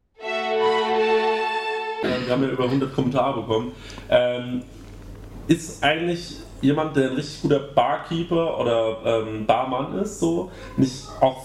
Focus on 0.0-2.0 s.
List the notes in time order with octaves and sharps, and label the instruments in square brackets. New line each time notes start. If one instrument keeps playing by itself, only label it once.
[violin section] A3 F#4 A4 E5
B5
A5
A4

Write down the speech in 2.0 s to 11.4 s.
Wir haben ja über 100 Kommentare bekommen. Ähm, ist eigentlich jemand, der ein richtig guter Barkeeper oder ähm, Barmann ist, so nicht auch